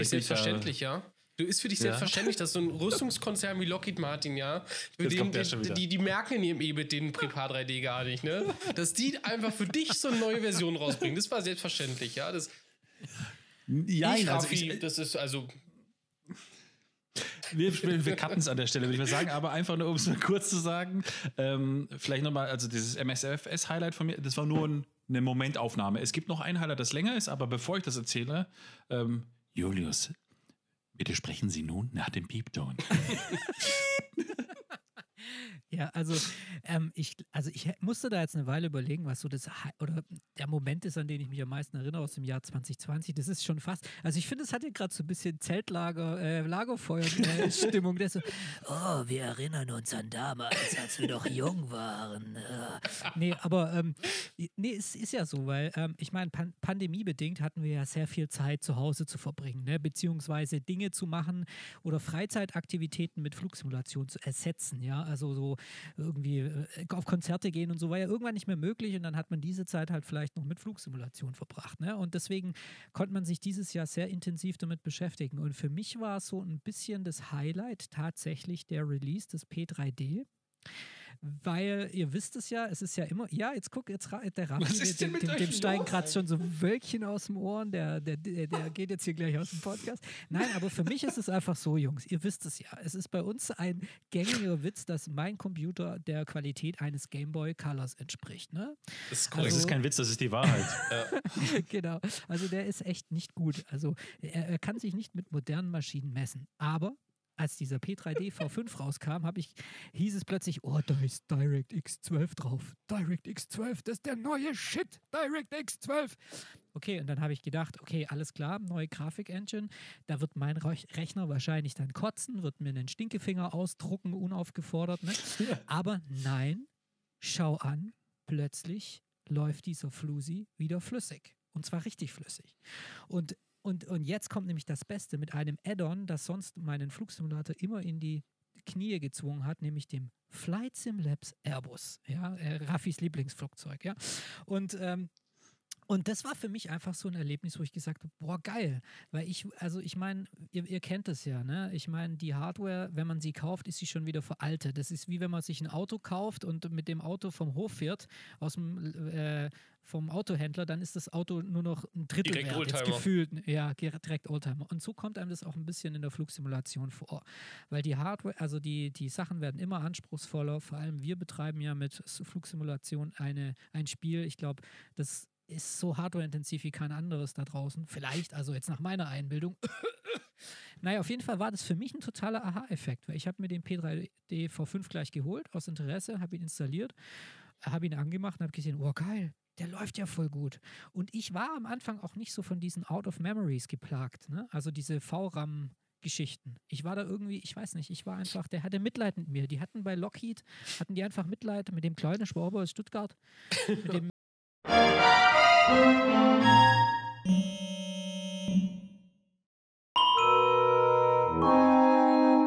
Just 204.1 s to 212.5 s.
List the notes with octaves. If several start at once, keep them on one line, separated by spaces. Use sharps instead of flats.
D#2 D#3 F3 D5 F5 G#6
F#5 A#5 B5 D6 F6 G6
D#5 F5 B5 D#6 F6
C4 C5 E5
A3 A#3 C4
A#1 A#5 G#6
F#3 G3
B5 C6 G7
B2 A#4 C6 E6 D#7
E2
C4 D#4 G#5 C#6